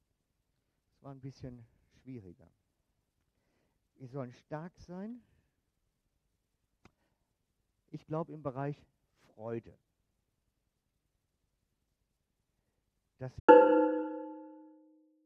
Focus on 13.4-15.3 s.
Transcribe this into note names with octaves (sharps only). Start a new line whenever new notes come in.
D#4 B4 C5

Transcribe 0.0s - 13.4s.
Das war ein bisschen schwieriger. Wir sollen stark sein. Ich glaube im Bereich Freude. Dass